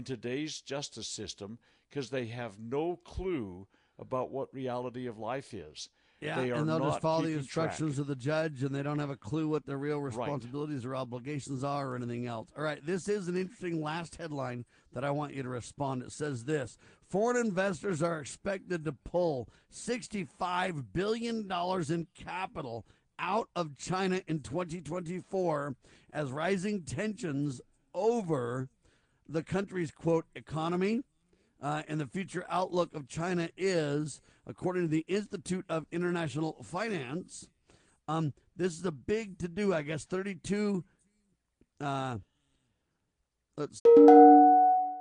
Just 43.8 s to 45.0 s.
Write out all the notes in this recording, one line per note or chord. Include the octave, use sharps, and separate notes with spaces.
A#4
D4
F#5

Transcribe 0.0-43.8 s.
today's justice system because they have no clue about what reality of life is Yeah, they are and they'll not just follow the instructions track. of the judge, and they don't have a clue what their real responsibilities or obligations are or anything else. All right, this is an interesting last headline that I want you to respond. It says this Foreign investors are expected to pull $65 billion in capital out of China in 2024 as rising tensions over the country's quote economy uh, and the future outlook of China is, according to the Institute of International Finance, um, this is a big to do. I guess 32, uh, let's